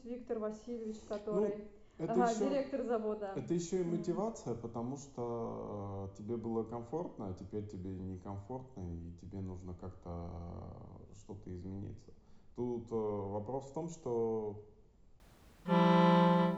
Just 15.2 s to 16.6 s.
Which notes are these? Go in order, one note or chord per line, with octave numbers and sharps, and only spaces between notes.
F3 G3 E4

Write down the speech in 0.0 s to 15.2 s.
Виктор Васильевич, который ну, это ага, еще, директор завода. Это еще и мотивация, потому что э, тебе было комфортно, а теперь тебе некомфортно, и тебе нужно как-то э, что-то измениться. Тут э, вопрос в том, что